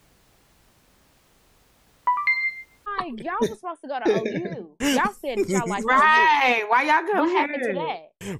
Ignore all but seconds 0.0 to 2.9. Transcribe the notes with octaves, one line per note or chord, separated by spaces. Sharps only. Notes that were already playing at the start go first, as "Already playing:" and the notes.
B5
D6
C7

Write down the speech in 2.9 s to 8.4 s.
like, y'all was supposed to go to OU. Y'all said that y'all like OU. Right. Why y'all go? What here? happened to that?